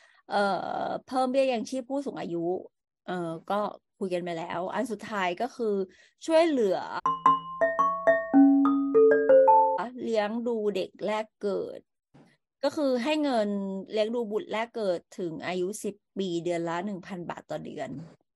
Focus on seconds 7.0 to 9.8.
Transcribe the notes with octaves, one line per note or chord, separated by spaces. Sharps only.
C6
C6
E5
C#6
E5
C#4
D#6
A4
D5
C5
A5